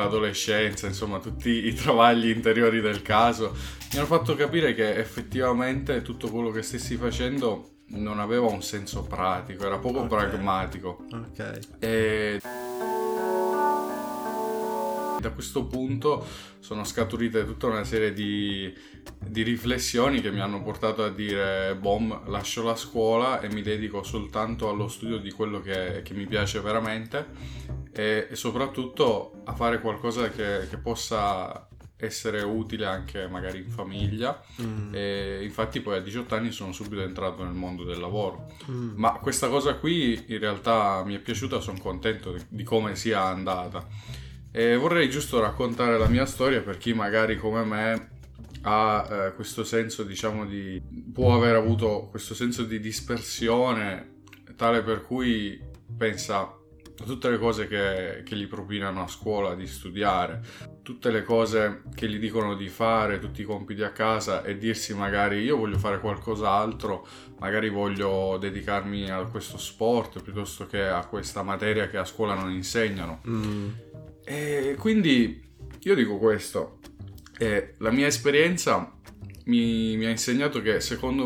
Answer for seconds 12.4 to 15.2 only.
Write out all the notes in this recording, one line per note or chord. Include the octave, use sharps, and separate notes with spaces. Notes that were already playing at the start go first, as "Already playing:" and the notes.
B2
A3
F#3
D4
B2
A3
F#3
D4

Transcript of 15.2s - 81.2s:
da questo punto sono scaturite tutta una serie di, di riflessioni che mi hanno portato a dire: Bom, lascio la scuola e mi dedico soltanto allo studio di quello che, che mi piace veramente e, e soprattutto a fare qualcosa che, che possa essere utile anche magari in famiglia. Mm. E infatti, poi a 18 anni sono subito entrato nel mondo del lavoro. Mm. Ma questa cosa qui in realtà mi è piaciuta, sono contento di, come sia andata. E vorrei giusto raccontare la mia storia per chi magari come me ha eh, questo senso, diciamo, di... può aver avuto questo senso di dispersione tale per cui pensa tutte le cose che, che gli propinano a scuola di studiare, tutte le cose che gli dicono di fare, tutti i compiti a casa e dirsi magari io voglio fare qualcos'altro, magari voglio dedicarmi a questo sport piuttosto che a questa materia che a scuola non insegnano. Mm. E quindi io dico questo, e la mia esperienza mi, mi ha insegnato che secondo